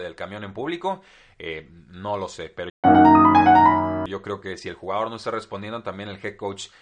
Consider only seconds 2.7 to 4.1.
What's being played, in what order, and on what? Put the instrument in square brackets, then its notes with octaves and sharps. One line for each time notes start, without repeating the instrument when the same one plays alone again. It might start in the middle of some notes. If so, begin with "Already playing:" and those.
[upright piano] F#2 D#3 A#3 D#4 F#5
F#5
A#5
D#6
B5
G#5
F#5
A#5
B5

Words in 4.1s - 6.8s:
yo creo que si el jugador no está respondiendo, también el head coach